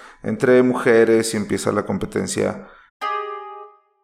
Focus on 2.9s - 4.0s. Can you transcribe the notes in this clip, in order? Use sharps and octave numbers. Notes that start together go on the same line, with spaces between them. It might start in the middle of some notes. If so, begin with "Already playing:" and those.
G4 G#4 D#5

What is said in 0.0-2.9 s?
entre mujeres y empieza la competencia